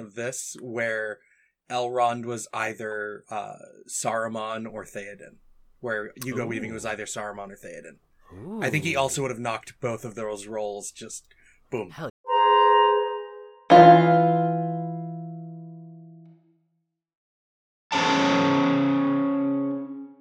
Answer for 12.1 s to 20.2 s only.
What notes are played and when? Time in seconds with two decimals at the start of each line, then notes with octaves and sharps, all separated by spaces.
12.27 G#4 B4 C5 A#5
13.70 E3 F4
17.92 C#4 G#4 C5 C#5 A5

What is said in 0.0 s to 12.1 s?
of this where Elrond was either uh, Saruman or Theoden, where Hugo Ooh. Weaving was either Saruman or Theoden. Ooh. I think he also would have knocked both of those roles just boom, Hell